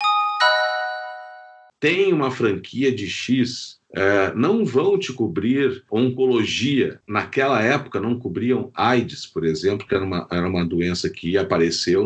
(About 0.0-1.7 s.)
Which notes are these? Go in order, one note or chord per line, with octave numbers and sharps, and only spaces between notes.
G#5 D#6
D#5 F#5 B5 E6 F#6 A#6